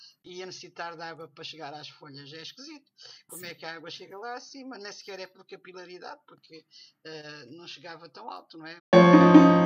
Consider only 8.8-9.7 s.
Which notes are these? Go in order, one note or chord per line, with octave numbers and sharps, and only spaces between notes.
F3 C#5
D#4
F3
D#4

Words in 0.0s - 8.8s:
e a necessitar de água para chegar às folhas? É esquisito. Como é que a água chega lá acima? Nem sequer é por capilaridade, porque eh, não chegava tão alto, não é?